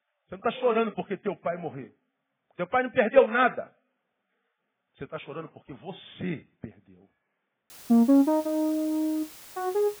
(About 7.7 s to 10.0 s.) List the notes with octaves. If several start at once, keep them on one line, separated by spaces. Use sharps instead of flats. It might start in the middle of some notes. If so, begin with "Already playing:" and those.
A#3
C#4
D#4
D#4
F#4
G#4